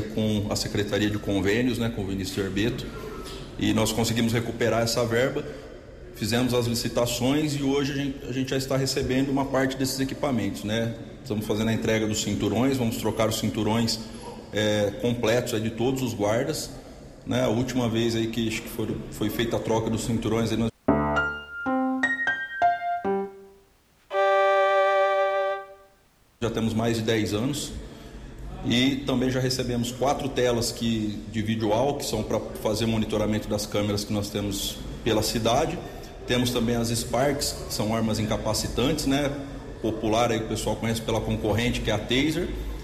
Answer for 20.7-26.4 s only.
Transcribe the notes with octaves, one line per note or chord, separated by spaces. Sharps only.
D2
F6
C4
A#6
G6
F5
G3
G4 D5